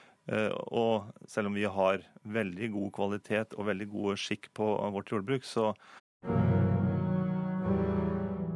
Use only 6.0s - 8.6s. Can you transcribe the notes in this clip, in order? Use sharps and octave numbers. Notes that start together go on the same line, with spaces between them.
G1 C2 B2 E3 F#3 A#3
D#3 F#3
E2 A2 E3 F#3 G3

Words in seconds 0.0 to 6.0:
Eh, og selv om vi har veldig god kvalitet og veldig god skikk på vårt jordbruk, så,